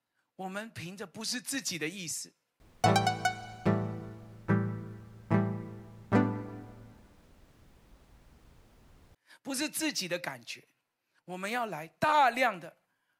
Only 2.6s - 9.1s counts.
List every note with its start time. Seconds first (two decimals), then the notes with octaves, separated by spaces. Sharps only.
2.84 A2 E3 G3 F#5
2.96 G5
3.07 F#5
3.25 F#5
3.66 A2 E3 G3
4.48 A2 E3 G3
5.31 A2 E3 G3
6.12 A2 G3 B3 D4